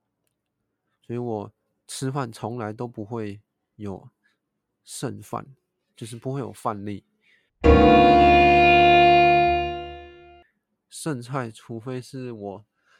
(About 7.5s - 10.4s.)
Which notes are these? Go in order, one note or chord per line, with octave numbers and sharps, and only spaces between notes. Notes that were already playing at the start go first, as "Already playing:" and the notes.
D2 D#3 B3 C#4 D4 F4